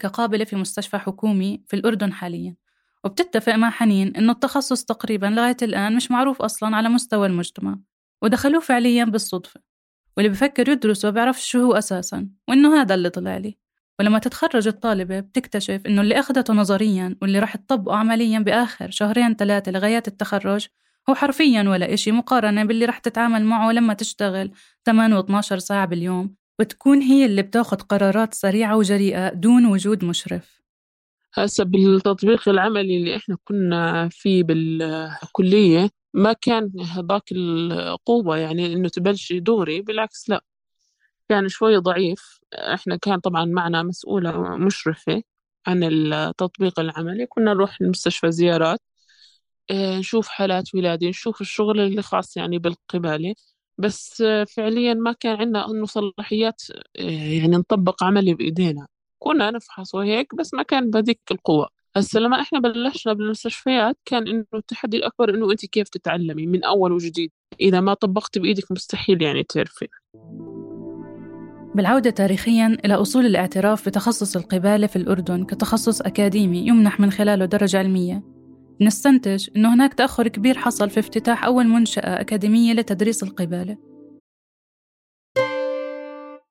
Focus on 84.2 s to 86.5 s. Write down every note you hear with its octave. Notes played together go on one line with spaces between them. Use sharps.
D4 C5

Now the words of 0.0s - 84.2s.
كقابلة في مستشفى حكومي في الأردن حاليا. وبتتفق مع حنين إنه التخصص تقريبا لغاية الآن مش معروف أصلا على مستوى المجتمع. ودخلوه فعليا بالصدفة. واللي بفكر يدرسه بيعرفش شو هو أساسا وإنه هذا اللي طلع لي. ولما تتخرج الطالبة بتكتشف إنه اللي أخدته نظريا واللي راح تطبقه عمليا بآخر شهرين ثلاثة لغاية التخرج هو حرفيا ولا إشي مقارنة باللي راح تتعامل معه لما تشتغل 8 و12 ساعة باليوم وتكون هي اللي بتاخد قرارات سريعة وجريئة دون وجود مشرف. هسه بالتطبيق العملي اللي إحنا كنا فيه بالكلية ما كان هذاك القوة يعني إنه تبلشي دوري بالعكس لا كان شوي ضعيف. إحنا كان طبعا معنا مسؤولة مشرفة عن التطبيق العملي كنا نروح المستشفى زيارات آه، نشوف حالات ولادة نشوف الشغل اللي خاص يعني بالقبالة. بس فعليا ما كان عندنا انه صلاحيات آه، يعني نطبق عملي بإيدينا. كنا نفحص وهيك بس ما كان بهذيك القوة. هسه لما إحنا بلشنا بالمستشفيات كان إنه التحدي الأكبر إنه انت كيف تتعلمي من أول وجديد. إذا ما طبقت بإيدك مستحيل يعني تعرفي. بالعودة تاريخيا إلى أصول الاعتراف بتخصص القبالة في الأردن كتخصص أكاديمي يمنح من خلاله درجة علمية. نستنتج أنه هناك تأخر كبير حصل في افتتاح أول منشأة أكاديمية لتدريس القبالة.